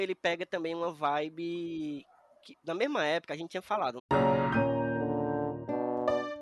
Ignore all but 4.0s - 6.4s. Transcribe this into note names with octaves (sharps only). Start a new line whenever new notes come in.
B1 A#2 C#3 G#4 C#5 D5 A#5
D#2 A#2 C#4 G6 D#7
D3
B2 D4
D5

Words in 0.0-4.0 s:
ele pega também uma vibe que, na mesma época a gente tinha falado,